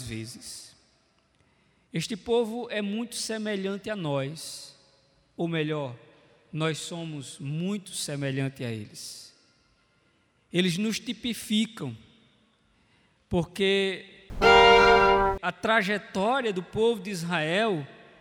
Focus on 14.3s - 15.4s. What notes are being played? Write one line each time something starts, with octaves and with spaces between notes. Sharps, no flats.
G3 A#4 F5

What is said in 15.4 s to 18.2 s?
a trajetória do povo de Israel,